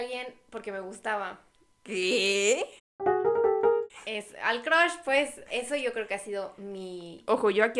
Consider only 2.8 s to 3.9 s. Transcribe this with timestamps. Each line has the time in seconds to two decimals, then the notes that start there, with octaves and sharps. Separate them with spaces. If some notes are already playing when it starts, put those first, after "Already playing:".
3.00 G4
3.06 F#4 G#4
3.25 G#4 A#4
3.35 A#4
3.44 G4 A4
3.63 G#4 A#4